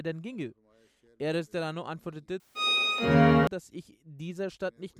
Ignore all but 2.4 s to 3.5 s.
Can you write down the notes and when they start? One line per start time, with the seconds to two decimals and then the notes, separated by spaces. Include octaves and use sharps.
2.57 D#6
3.01 D#2 C#3 A#3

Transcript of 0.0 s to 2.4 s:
denn ginge. Er antwortete,